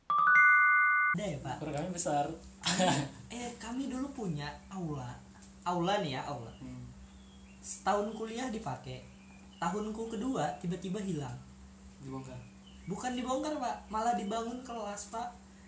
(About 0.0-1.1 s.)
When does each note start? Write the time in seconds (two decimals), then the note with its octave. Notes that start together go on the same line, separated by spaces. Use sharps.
0.10 D6
0.18 D#6
0.27 F#6
0.35 C7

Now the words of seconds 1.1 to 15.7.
ada ya pak? Gor kami besar. Eh kami dulu punya aula. Aula nih ya aula. Hmm. Setahun kuliah dipakai tahunku kedua tiba-tiba hilang. Dibongkar? Bukan dibongkar pak. Malah dibangun kelas pak.